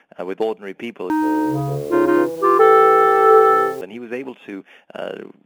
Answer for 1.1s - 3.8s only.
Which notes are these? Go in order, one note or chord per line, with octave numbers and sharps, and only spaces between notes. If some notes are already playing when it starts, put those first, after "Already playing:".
Already playing: D#4
D2
C#3
D2
C#3 D#4 F4
D#4 F4
E3
E3
F4 G4
E3 G4 A4
E3
E3
E3
C3